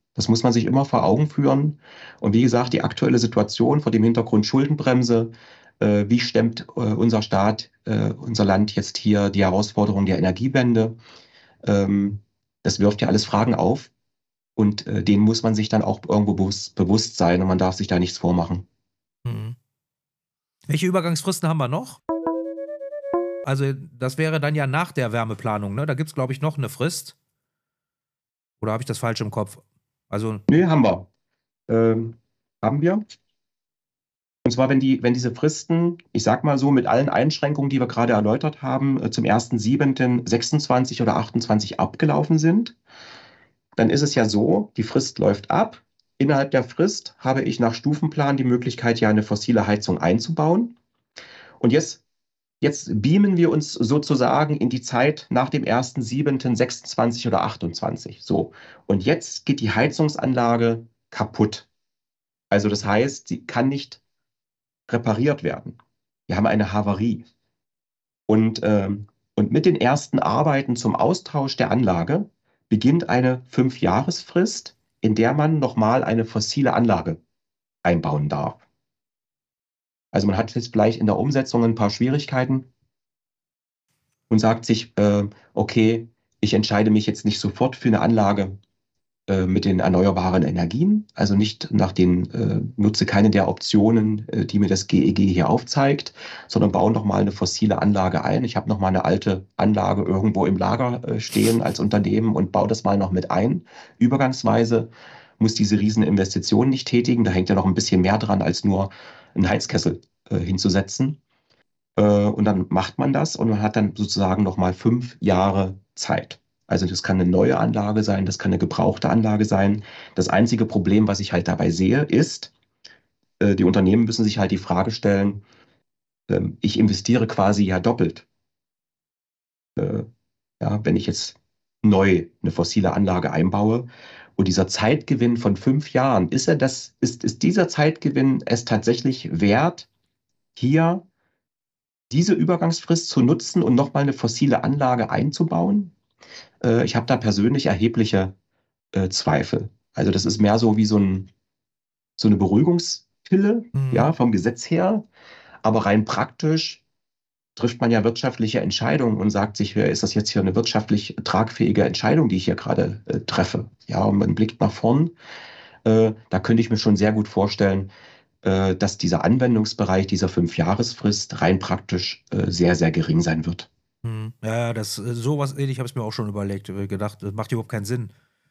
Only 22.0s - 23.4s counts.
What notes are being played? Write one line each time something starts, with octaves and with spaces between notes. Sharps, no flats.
E4 C#5
B4
E4
C5
C#5
C#5
D5
C#5
D5
C#5
F4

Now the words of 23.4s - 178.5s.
Also, das wäre dann ja nach der Wärmeplanung, ne? Da gibt es, glaube ich, noch eine Frist. Oder habe ich das falsch im Kopf? Also. Nee, haben wir. Ähm, haben wir. Und zwar, wenn, die, wenn diese Fristen, ich sag mal so, mit allen Einschränkungen, die wir gerade erläutert haben, äh, zum 1.7. 26 oder 28 abgelaufen sind, dann ist es ja so, die Frist läuft ab. Innerhalb der Frist habe ich nach Stufenplan die Möglichkeit, ja eine fossile Heizung einzubauen. Und jetzt, jetzt beamen wir uns sozusagen in die Zeit nach dem 1.7., 26 oder 28. So. Und jetzt geht die Heizungsanlage kaputt. Also das heißt, sie kann nicht repariert werden. Wir haben eine Havarie. Und, ähm, und mit den ersten Arbeiten zum Austausch der Anlage beginnt eine Fünfjahresfrist, in der man nochmal eine fossile Anlage einbauen darf. Also man hat jetzt vielleicht in der Umsetzung ein paar Schwierigkeiten und sagt sich, äh, okay, ich entscheide mich jetzt nicht sofort für eine Anlage mit den erneuerbaren Energien, also nicht nach den, äh, nutze keine der Optionen, äh, die mir das GEG e hier aufzeigt, sondern baue nochmal eine fossile Anlage ein. Ich habe nochmal eine alte Anlage irgendwo im Lager äh, stehen als Unternehmen und baue das mal noch mit ein, übergangsweise muss diese Rieseninvestition nicht tätigen. Da hängt ja noch ein bisschen mehr dran, als nur einen Heizkessel äh, hinzusetzen. Äh, und dann macht man das und man hat dann sozusagen nochmal fünf Jahre Zeit. Also das kann eine neue Anlage sein, das kann eine gebrauchte Anlage sein. Das einzige Problem, was ich halt dabei sehe, ist, äh, die Unternehmen müssen sich halt die Frage stellen, ähm, ich investiere quasi ja doppelt. Äh, ja, wenn ich jetzt neu eine fossile Anlage einbaue, und dieser Zeitgewinn von fünf Jahren, ist er das, ist, ist dieser Zeitgewinn es tatsächlich wert, hier diese Übergangsfrist zu nutzen und nochmal eine fossile Anlage einzubauen? Äh, ich habe da persönlich erhebliche äh, Zweifel. Also das ist mehr so wie so, ein, so eine Beruhigungs, Pille, mhm. ja, vom Gesetz her. Aber rein praktisch trifft man ja wirtschaftliche Entscheidungen und sagt sich, ist das jetzt hier eine wirtschaftlich tragfähige Entscheidung, die ich hier gerade äh, treffe? Ja, und man blickt nach vorn. Äh, da könnte ich mir schon sehr gut vorstellen, äh, dass dieser Anwendungsbereich dieser Fünfjahresfrist rein praktisch äh, sehr, sehr gering sein wird. Hm. Ja, das äh, sowas ähnlich habe ich mir auch schon überlegt, äh, gedacht, das macht überhaupt keinen Sinn.